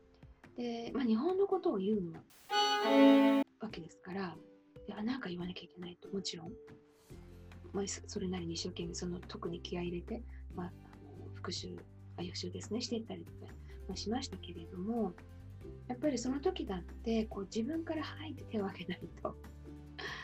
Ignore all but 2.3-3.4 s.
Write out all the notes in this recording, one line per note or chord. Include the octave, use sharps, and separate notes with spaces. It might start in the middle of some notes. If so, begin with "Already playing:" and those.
G#4 F#6
A3 C#4